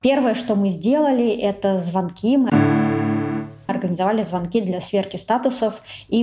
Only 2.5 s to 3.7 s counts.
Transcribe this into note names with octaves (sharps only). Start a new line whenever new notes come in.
A2 D3